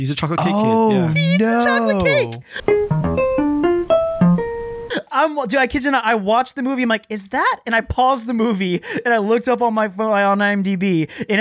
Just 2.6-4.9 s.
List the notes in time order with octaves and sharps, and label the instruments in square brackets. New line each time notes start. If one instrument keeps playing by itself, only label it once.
[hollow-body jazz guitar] G#4
D#3
E2
C5
D4
F4
E5
F3
A#4